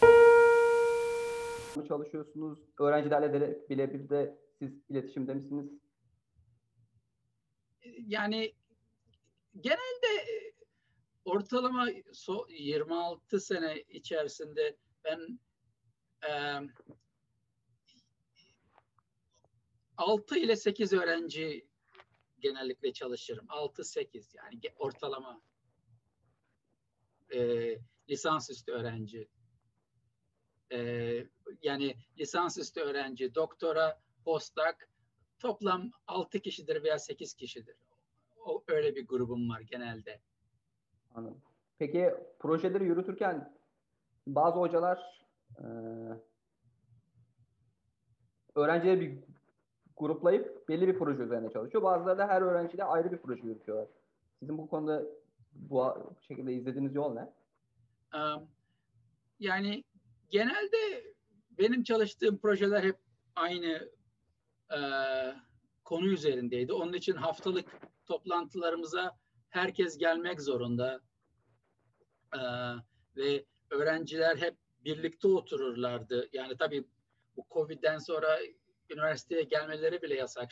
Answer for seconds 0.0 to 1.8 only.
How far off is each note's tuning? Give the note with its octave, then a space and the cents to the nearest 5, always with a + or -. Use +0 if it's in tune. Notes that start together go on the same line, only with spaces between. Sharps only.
A#4 +10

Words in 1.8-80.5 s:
mı çalışıyorsunuz? Öğrencilerle de birebir de siz iletişimde misiniz? Yani genelde ortalama 26 sene içerisinde ben e, 6 ile 8 öğrenci genellikle çalışırım. 6-8 yani ortalama e, lisansüstü öğrenci. E, yani lisansüstü öğrenci, doktora, postdoc toplam 6 kişidir veya 8 kişidir. O, öyle bir grubum var genelde. Anladım. Peki projeleri yürütürken bazı hocalar e, öğrencileri bir gruplayıp belli bir proje üzerine çalışıyor. Bazıları da her öğrenciyle ayrı bir proje yürütüyorlar. Sizin bu konuda bu şekilde izlediğiniz yol ne? Yani genelde benim çalıştığım projeler hep aynı e, konu üzerindeydi. Onun için haftalık toplantılarımıza herkes gelmek zorunda e, ve öğrenciler hep birlikte otururlardı. Yani tabii bu Covid'den sonra üniversiteye gelmeleri bile yasak